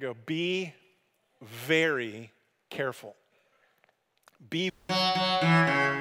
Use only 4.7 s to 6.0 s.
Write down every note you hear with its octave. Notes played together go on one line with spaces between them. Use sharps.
F#3
F#3
E3
C#3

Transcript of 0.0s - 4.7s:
ago be very careful. Be